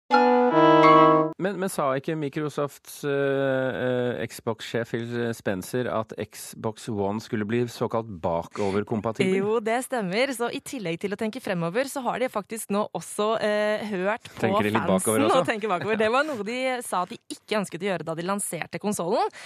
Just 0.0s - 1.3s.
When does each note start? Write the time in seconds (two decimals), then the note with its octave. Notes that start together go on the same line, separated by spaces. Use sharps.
0.11 B3 D4 G#5 F6
0.52 D#3 E4
0.83 C4 C#6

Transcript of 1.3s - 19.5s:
Men, men sa ikke Microsofts eh, Xbox-sjef Phil Spencer at Xbox One skulle bli såkalt bakoverkompatibel? Jo, det stemmer. Så i tillegg til å tenke fremover, så har de faktisk nå også eh, hørt på fansen og tenker bakover. Det var noe de sa at de ikke ønsket å gjøre da de lanserte konsollen.